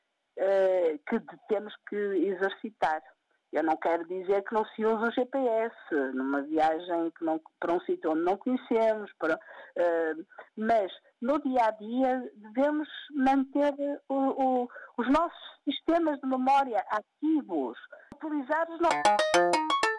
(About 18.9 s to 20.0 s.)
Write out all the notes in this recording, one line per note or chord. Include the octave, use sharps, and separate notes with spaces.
D3
G#3
D#5
F3
D#4
C#6
A4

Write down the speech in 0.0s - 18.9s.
Eh, que temos que exercitar. Eu não quero dizer que não se usa o GPS numa viagem que não, para um sítio onde não conhecemos, para, uh, mas no dia a dia devemos manter o, o, os nossos sistemas de memória ativos, utilizar